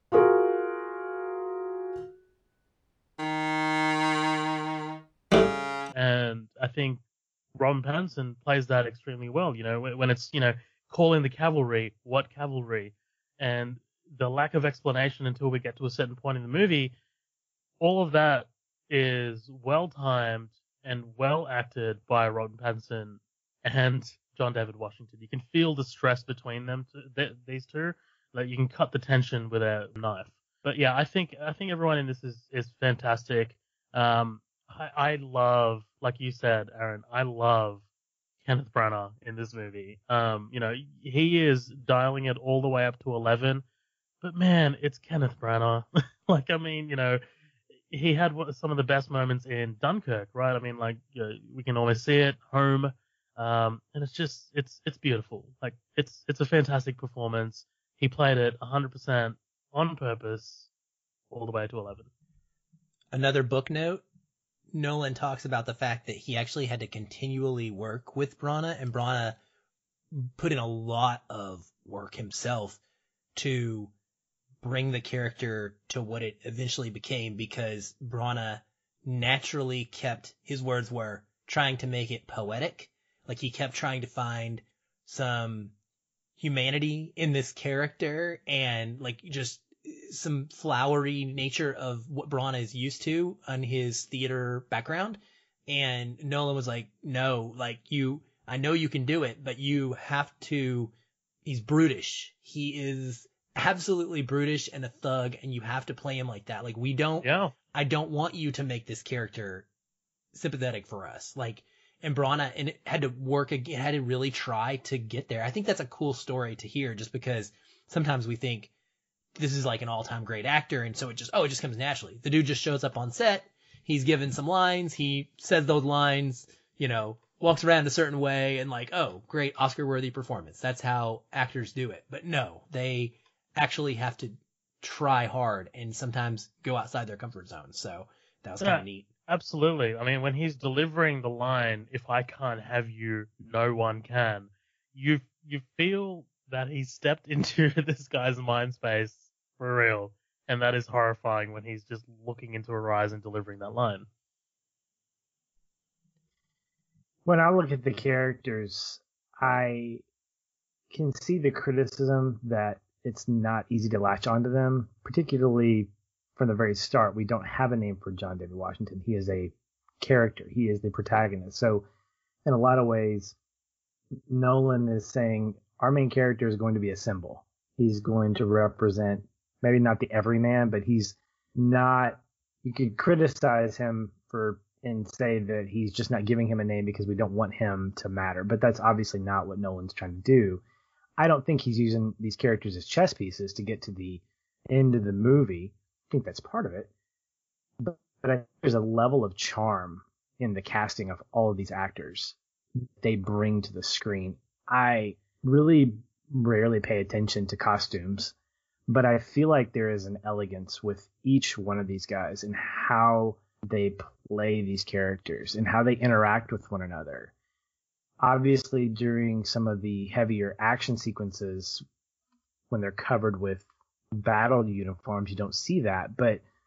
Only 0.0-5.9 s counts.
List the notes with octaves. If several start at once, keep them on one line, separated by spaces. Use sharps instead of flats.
F4 F#4 G#4 A#4
D#3
A2 C#3 G3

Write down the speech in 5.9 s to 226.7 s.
And I think Rob Pattinson plays that extremely well. You know, when it's, you know, calling the cavalry, what cavalry, and the lack of explanation until we get to a certain point in the movie, all of that is well timed and well acted by Rob Pattinson and John David Washington. You can feel the stress between them, th- these two. Like you can cut the tension with a knife. But yeah, I think I think everyone in this is is fantastic. Um, I, I love, like you said, Aaron, I love Kenneth Branagh in this movie. Um, you know, he is dialing it all the way up to eleven. But man, it's Kenneth Branagh. like, I mean, you know, he had some of the best moments in Dunkirk, right? I mean, like, you know, we can always see it. Home, um, and it's just it's it's beautiful. Like it's it's a fantastic performance. He played it 100% on purpose, all the way to 11. Another book note. Nolan talks about the fact that he actually had to continually work with Branagh, and Branagh put in a lot of work himself to bring the character to what it eventually became because Branagh naturally kept his words were trying to make it poetic like he kept trying to find some humanity in this character and like just some flowery nature of what Branagh is used to on his theater background. And Nolan was like, no, like you, I know you can do it, but you have to, he's brutish. He is absolutely brutish and a thug and you have to play him like that. Like we don't, yeah. I don't want you to make this character sympathetic for us. Like and Branagh and it had to work again, had to really try to get there. I think that's a cool story to hear just because sometimes we think this is like an all time great actor. And so it just, oh, it just comes naturally. The dude just shows up on set. He's given some lines. He says those lines, you know, walks around a certain way and like, oh, great Oscar worthy performance. That's how actors do it. But no, they actually have to try hard and sometimes go outside their comfort zone. So that was kind of uh, neat. Absolutely. I mean, when he's delivering the line, "If I can't have you, no one can," you you feel that he's stepped into this guy's mind space for real, and that is horrifying when he's just looking into her eyes and delivering that line. When I look at the characters, I can see the criticism that it's not easy to latch onto them, particularly from the very start, we don't have a name for John David Washington. He is a character. He is the protagonist. So, in a lot of ways, Nolan is saying our main character is going to be a symbol. He's going to represent maybe not the everyman, but he's not. You could criticize him for and say that he's just not giving him a name because we don't want him to matter. But that's obviously not what Nolan's trying to do. I don't think he's using these characters as chess pieces to get to the end of the movie. Think that's part of it. But, but I think there's a level of charm in the casting of all of these actors they bring to the screen. I really rarely pay attention to costumes, but I feel like there is an elegance with each one of these guys and how they play these characters and how they interact with one another. Obviously, during some of the heavier action sequences, when they're covered with battle uniforms, you don't see that, but